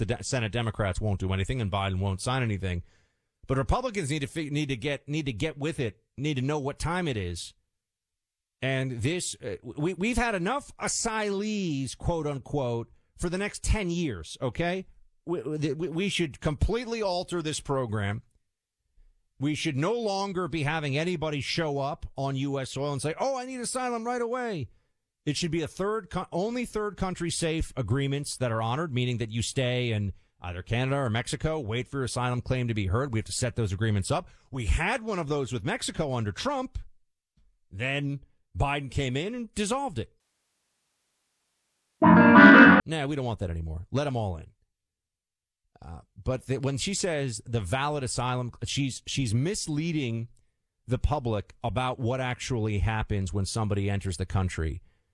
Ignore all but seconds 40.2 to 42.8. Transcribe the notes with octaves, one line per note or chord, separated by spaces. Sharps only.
F2 A2 D#4
A#3 D4
G3 G#3 C#4 D4 E4
A#3 B3 D4 A#4 C5
F#2